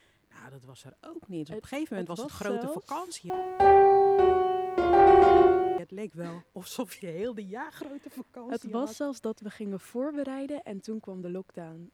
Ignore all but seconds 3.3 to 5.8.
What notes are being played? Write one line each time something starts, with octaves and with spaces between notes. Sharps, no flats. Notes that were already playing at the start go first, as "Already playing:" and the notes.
Already playing: F#4
G4
F#4
F4
G4
F#4
F4
F#4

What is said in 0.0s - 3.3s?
Nou, dat was er ook niet. Dus op een gegeven moment het was het grote zelfs- vakantie.